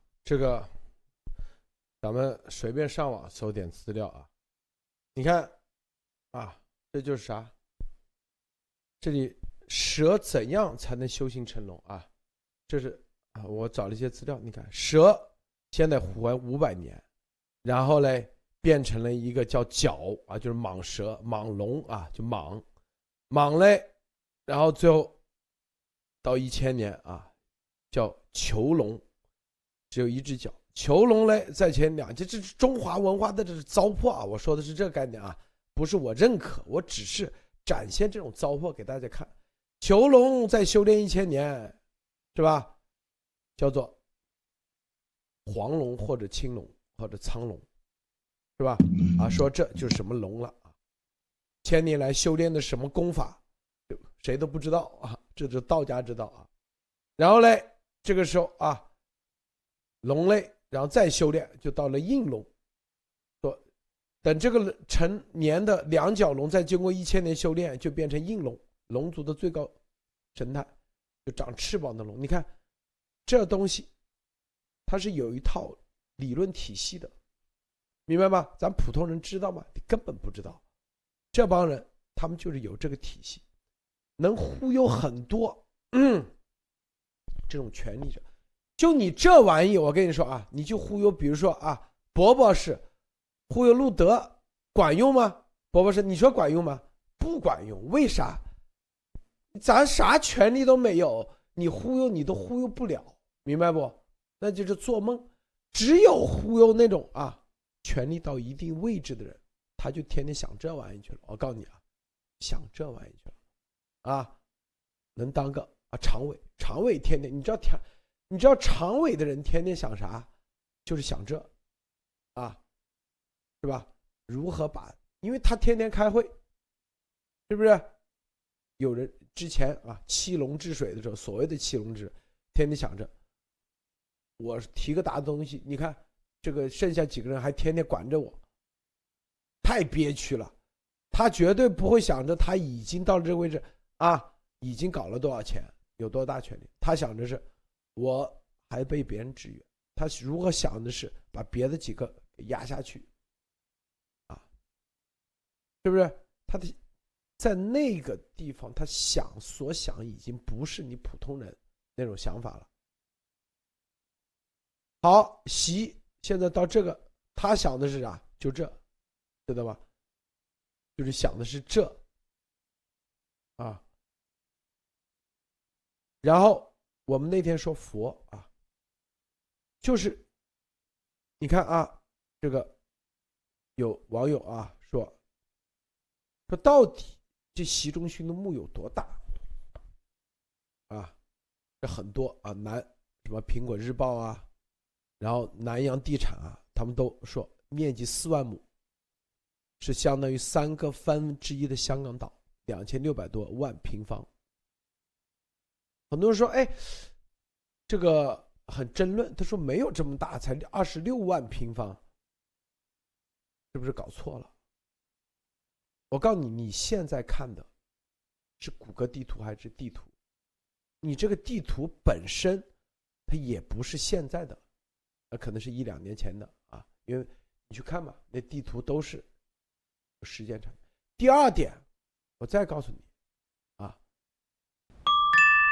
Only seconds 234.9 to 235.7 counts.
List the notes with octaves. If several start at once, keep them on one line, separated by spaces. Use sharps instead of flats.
D6
A6 E7